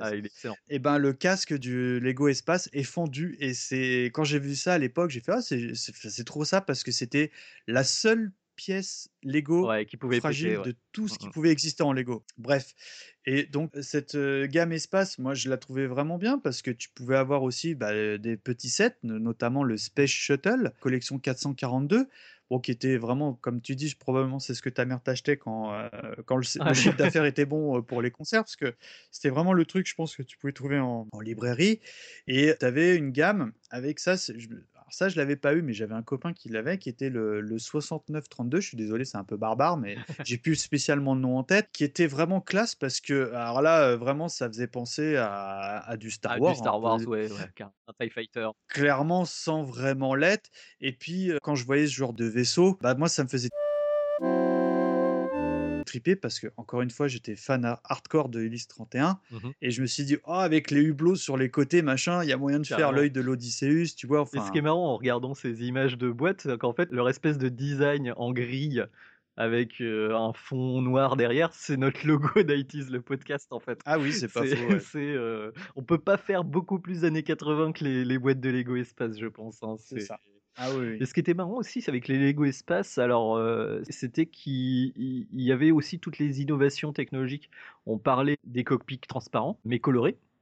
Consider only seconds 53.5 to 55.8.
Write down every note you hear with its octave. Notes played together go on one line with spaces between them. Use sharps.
D5
F#3 C4 E4 C5
E2 D4 A5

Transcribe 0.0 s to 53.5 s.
ah, il est excellent. Et ben le casque du Lego Espace est fendu et c'est quand j'ai vu ça à l'époque, j'ai fait ah c'est trop ça parce que c'était la seule pièce Lego Ouais, qui pouvait fragile péter, ouais. de tout ce qui Mhm. pouvait exister en Lego. Bref. Et donc, cette euh, gamme espace, moi, je la trouvais vraiment bien parce que tu pouvais avoir aussi bah, euh, des petits sets, no- notamment le Space Shuttle, collection 442, bon, qui était vraiment, comme tu dis, probablement c'est ce que ta mère t'achetait quand, euh, quand le, chiffre d'affaires était bon euh, pour les concerts, parce que c'était vraiment le truc, je pense, que tu pouvais trouver en, en librairie. Et tu avais une gamme avec ça. je- alors ça, je l'avais pas eu, mais j'avais un copain qui l'avait, qui était le, le 6932. Je suis désolé, c'est un peu barbare, mais j'ai plus spécialement le nom en tête, qui était vraiment classe parce que, alors là, euh, vraiment, ça faisait penser à, à du Star Ah, Wars. du Star peu- Wars, ouais, ouais, un TIE Fighter. clairement sans vraiment l'être. Et puis euh, quand je voyais ce genre de vaisseau, bah moi ça me faisait